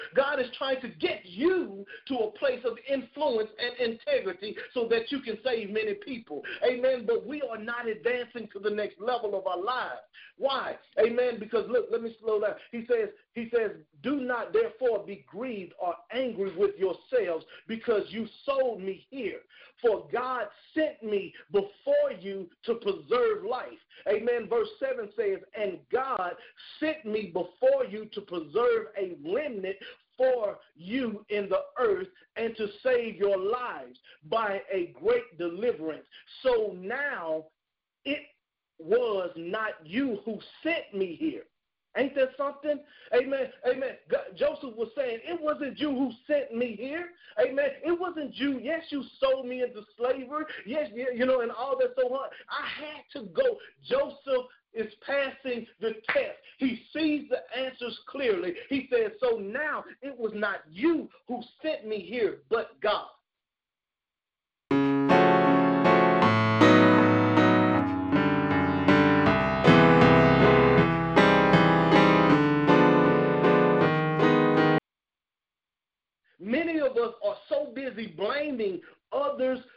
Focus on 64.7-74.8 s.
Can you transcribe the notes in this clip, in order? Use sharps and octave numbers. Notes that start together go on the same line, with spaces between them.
C#3
F3 A3 C#4 F#4
C#3
F3 A3 C#4 F#4
A2
F#3 B3 D#4
A2
F#3 B3 D#4
F#2
D3 G3
F#2
D3 G3
C2
C3 E3 G#3 B3
C2
C3 E3 G#3 B3
E3
G3 C4 D#4 G#4
E3
G3 C4 D#4 G#4
D3
F3 G#3 B3 D4
D3
F3 G#3 B3 D4
D#3
G#3 B3 D#4
D#3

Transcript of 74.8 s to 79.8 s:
Many of us are so busy blaming others